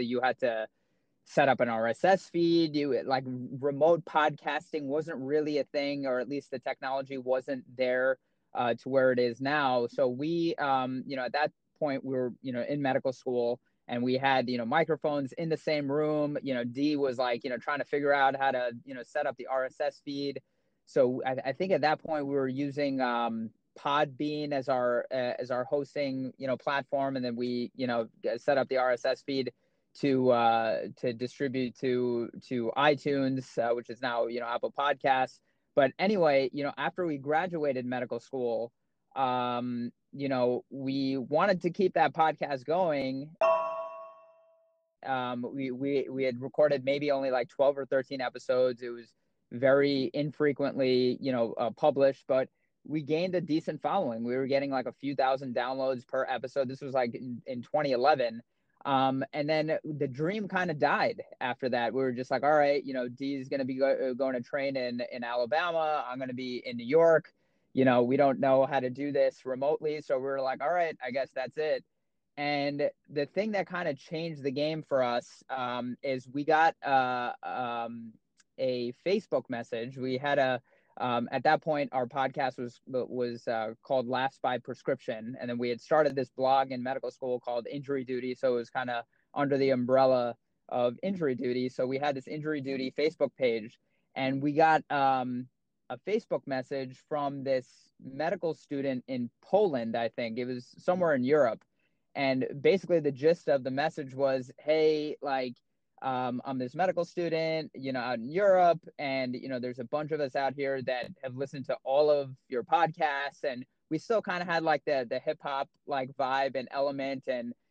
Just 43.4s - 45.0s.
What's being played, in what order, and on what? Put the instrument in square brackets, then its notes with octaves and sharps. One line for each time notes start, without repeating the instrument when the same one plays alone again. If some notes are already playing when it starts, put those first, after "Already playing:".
[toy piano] E5 B5 C#6